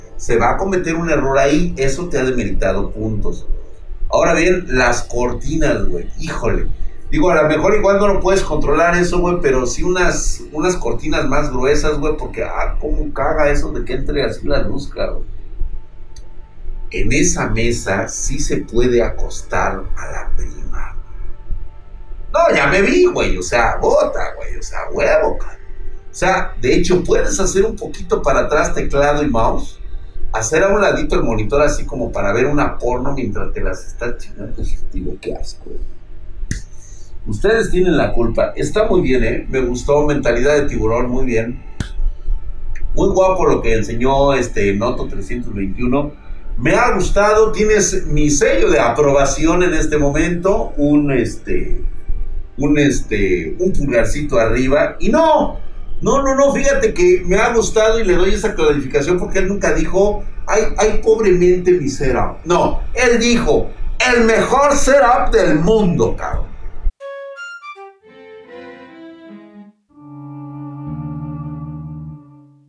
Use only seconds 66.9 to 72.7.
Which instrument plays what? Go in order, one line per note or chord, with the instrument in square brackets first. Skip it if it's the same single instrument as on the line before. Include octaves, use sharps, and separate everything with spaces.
[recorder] C#5
F6
D6
G4
[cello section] C4 A4
C4 F4 B4
E4
G#3
[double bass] C#3 D4
[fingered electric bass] D#2